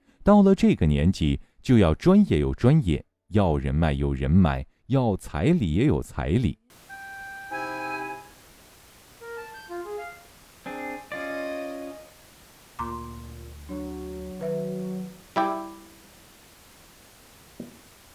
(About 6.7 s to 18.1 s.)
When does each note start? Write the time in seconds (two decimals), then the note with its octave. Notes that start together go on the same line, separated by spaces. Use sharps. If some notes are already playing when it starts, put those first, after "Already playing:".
6.89 G5
7.51 C3 D#4 E4 G#5
9.21 A#4
9.37 A5
9.54 G6
9.70 F4
9.85 G#4
9.98 F5
10.66 C4 D4 G#4
11.12 C#4 F4 D5 D#5
12.79 D2 A#2 A#5 C6 D6
13.69 F#3 D4
14.40 D#3 B4 E5
15.36 G3 E4 G4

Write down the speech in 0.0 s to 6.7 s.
到了这个年纪就要专业有专业，要人脉有人脉，要彩礼也有彩礼，